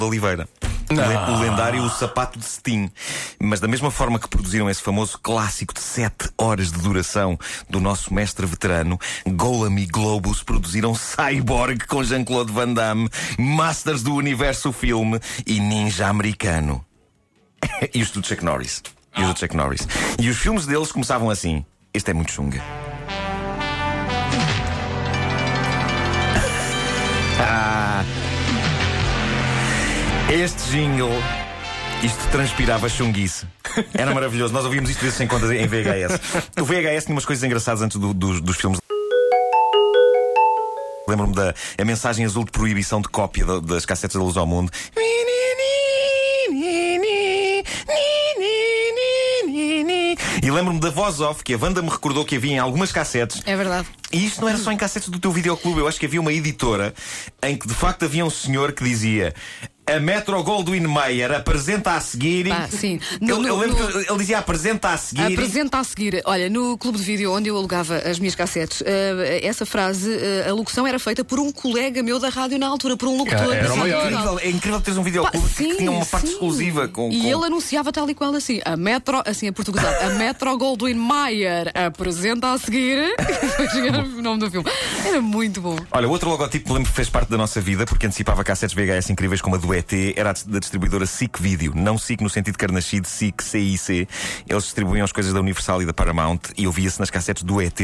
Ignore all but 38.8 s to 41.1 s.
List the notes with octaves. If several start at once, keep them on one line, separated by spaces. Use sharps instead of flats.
G#4
B4
F#5
A5
G#4
B4
F#5
A5
A4
C#5